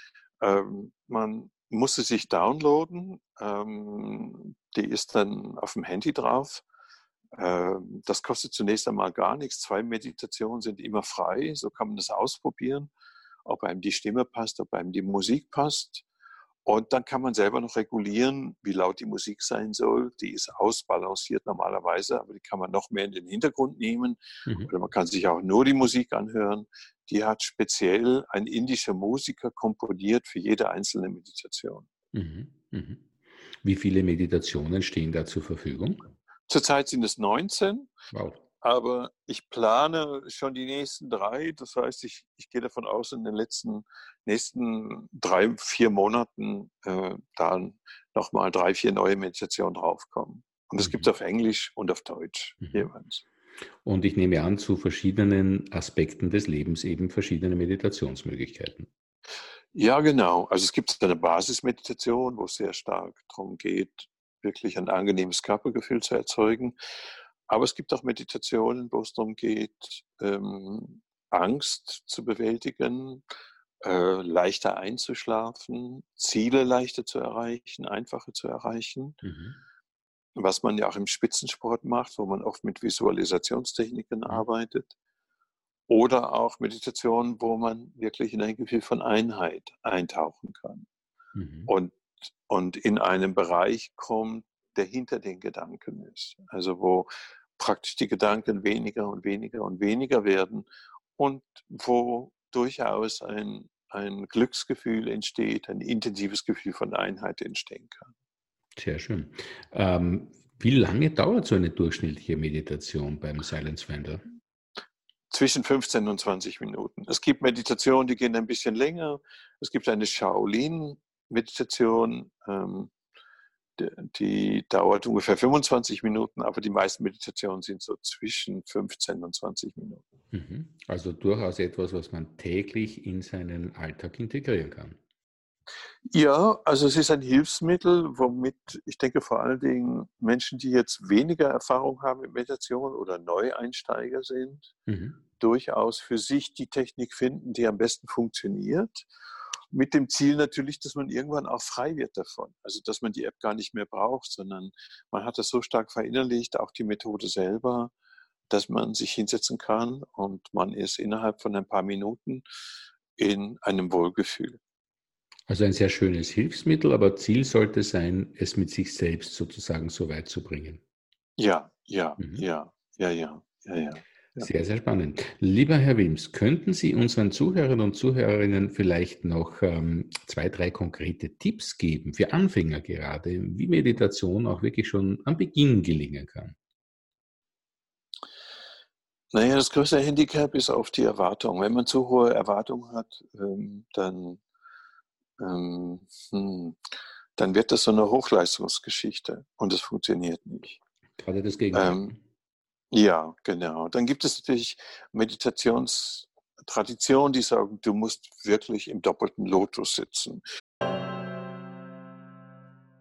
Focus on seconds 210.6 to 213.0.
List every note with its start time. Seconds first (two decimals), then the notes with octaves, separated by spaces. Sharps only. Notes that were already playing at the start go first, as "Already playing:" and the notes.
210.81 C3 F#3 C5 E5 G5 F7